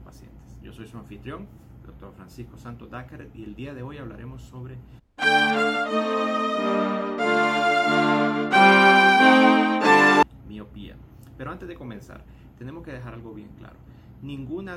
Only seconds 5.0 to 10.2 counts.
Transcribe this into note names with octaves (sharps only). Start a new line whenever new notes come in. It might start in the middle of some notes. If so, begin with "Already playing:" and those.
D3 A3 D4 G5
F5
A3 C4 D#4 D#5
G3 A#3 D4
D3 A3 D4 F4 F5
D3 A3 D4 F4
G3 C4 F4 G5
A3 C4 D#4
D3 G3 D4 F4 A5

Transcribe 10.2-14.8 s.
miopía. Pero antes de comenzar, tenemos que dejar algo bien claro. Ninguna